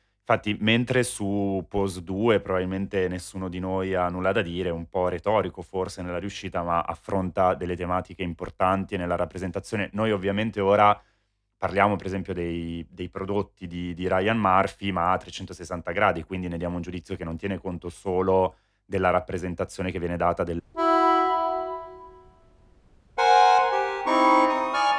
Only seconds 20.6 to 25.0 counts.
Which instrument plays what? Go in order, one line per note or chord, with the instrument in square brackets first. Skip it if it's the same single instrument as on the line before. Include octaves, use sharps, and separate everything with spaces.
[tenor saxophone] E4 [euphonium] F#4 [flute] B5
[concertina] A#4 C5 F#5 G#5
G4
C4 D#4 E4 C#6
D#6
D5 G#5 C#6 F6